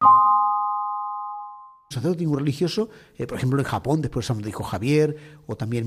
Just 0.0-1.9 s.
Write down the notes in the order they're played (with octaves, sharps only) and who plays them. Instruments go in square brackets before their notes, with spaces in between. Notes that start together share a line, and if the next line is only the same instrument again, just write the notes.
[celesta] G#5 C6 D#6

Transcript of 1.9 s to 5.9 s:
sacerdote, ningún religioso, eh, por ejemplo en Japón, después de San Francisco Javier, o también